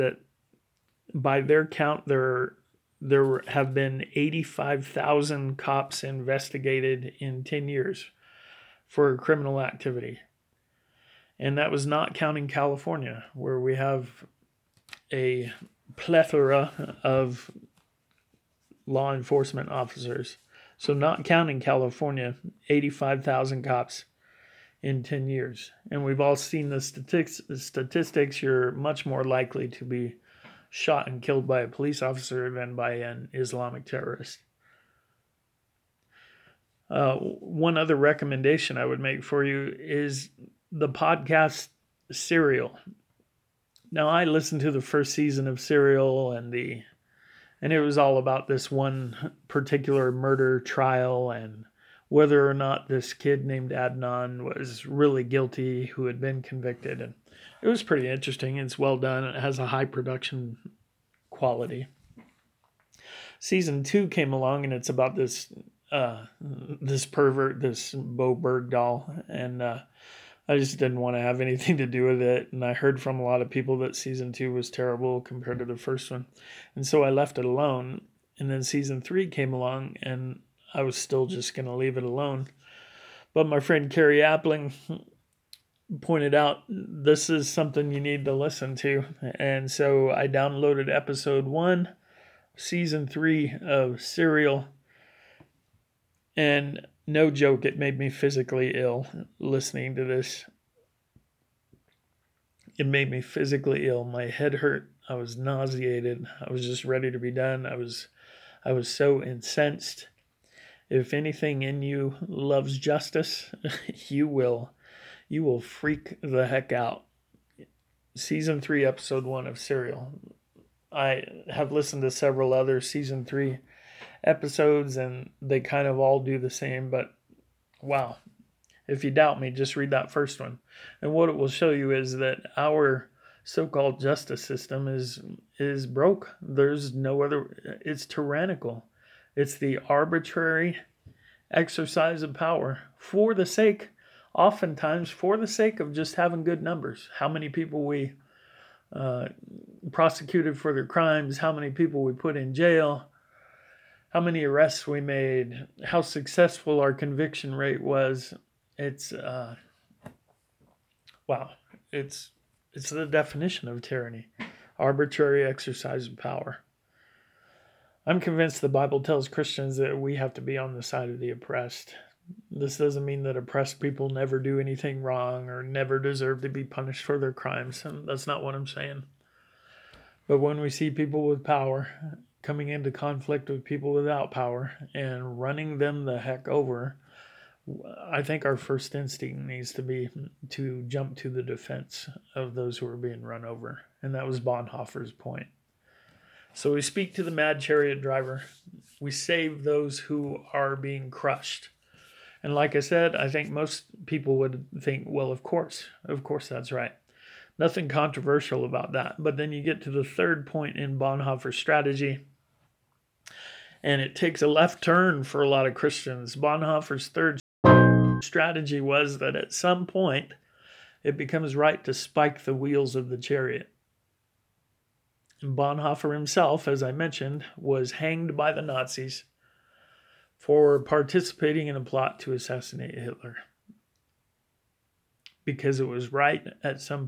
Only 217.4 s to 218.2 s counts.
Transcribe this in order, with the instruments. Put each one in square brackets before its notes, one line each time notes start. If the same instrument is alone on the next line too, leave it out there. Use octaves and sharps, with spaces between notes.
[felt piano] B1 C5 C6 G6